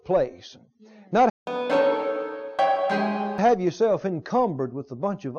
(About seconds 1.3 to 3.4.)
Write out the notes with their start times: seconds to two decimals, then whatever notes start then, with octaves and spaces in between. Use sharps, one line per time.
1.47 B3
1.70 D4 D#4 A4 A#4 C#5
2.59 C#5 E5 G5
2.90 G#3 G4 G#4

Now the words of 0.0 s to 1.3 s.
place. Not